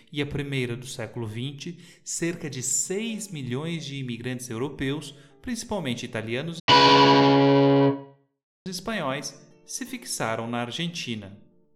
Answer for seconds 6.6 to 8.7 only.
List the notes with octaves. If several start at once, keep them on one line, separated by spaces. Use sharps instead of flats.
C#3 B4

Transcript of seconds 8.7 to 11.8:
e espanhóis, se fixaram na Argentina.